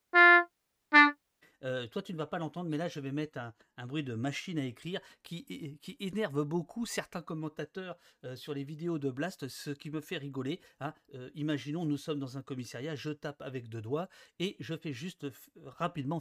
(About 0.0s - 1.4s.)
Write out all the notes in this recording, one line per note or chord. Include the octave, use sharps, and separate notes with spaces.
F4
D4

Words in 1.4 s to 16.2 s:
toi tu ne vas pas l'entendre, mais là je vais mettre un, un bruit de machine à écrire qui, qui énerve beaucoup certains commentateurs euh, sur les vidéos de Blast, ce qui me fait rigoler. Hein. Euh, imaginons, nous sommes dans un commissariat, je tape avec deux doigts et je fais juste rapidement